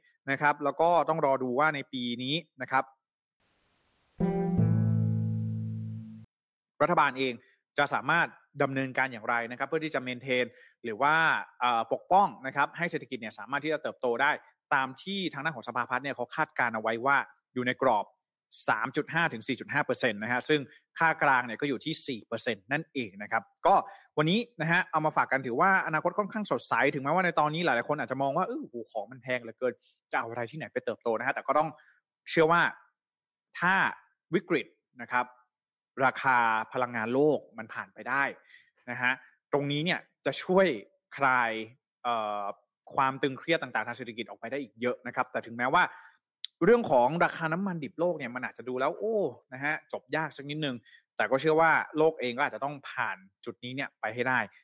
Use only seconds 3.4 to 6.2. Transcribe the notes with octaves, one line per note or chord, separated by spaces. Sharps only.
F3 G3
A2 E3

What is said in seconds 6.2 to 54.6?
รัฐบาลเองจะสามารถดำเนินการอย่างไรนะครับ เพื่อที่จะเมนเทนหรือว่าปกป้องนะครับให้เศรษฐกิจเนี่ยสามารถที่จะเติบโตได้ตามที่ทางด้านของสภาพัฒน์เนี่ยเขาคาดการเอาไว้ว่าอยู่ในกรอบ 3.5 ถึง 4.5%นะฮะซึ่ง ค่ากลางเนี่ยก็อยู่ที่4%นั่นเองนะครับ ก็ วันนี้นะฮะเอามาฝากกันถือว่าอนาคตค่อนข้างสดใส ถึงแม้ว่าในตอนนี้หลายๆคนอาจจะมองว่าเออโหของมันแพงเหลือเกินจะเอาอะไรที่ไหนไปเติบโตนะฮะแต่ก็ต้องเชื่อว่าถ้าวิกฤตนะครับราคาพลังงานโลกมันผ่านไปได้นะฮะตรงนี้เนี่ยจะช่วยคลายความตึงเครียดต่างๆทางเศรษฐกิจออกไปได้อีกเยอะนะครับ แต่ถึงแม้ว่าเรื่องของราคาน้ำมันดิบโลกเนี่ยมันอาจจะดูแล้วโอ้นะฮะจบยากสักนิดนึงแต่ก็เชื่อว่าโลกเองก็อาจจะต้องผ่านจุดนี้เนี่ยไปให้ได้